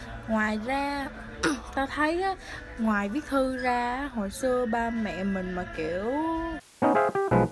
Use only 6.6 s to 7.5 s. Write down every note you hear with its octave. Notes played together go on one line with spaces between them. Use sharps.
B3 C#4 D#4
G#4 C5 E5 F5 G5
G4
B1 F3 G#3 B4